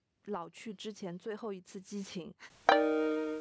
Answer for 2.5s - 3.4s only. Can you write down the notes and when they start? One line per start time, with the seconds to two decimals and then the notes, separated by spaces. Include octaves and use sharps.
2.69 D#4 A#4 D5 G5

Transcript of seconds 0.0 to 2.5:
老去之前最后一次激情，